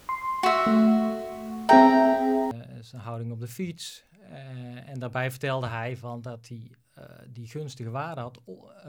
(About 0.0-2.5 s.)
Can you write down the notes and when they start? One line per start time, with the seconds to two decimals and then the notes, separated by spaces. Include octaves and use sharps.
0.09 C6
0.43 F#4 E5
0.66 A3
1.69 C4 G#4 E5 G5 A#5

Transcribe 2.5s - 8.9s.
zijn houding op de fiets. en daarbij vertelde hij van dat hij die gunstige waarde had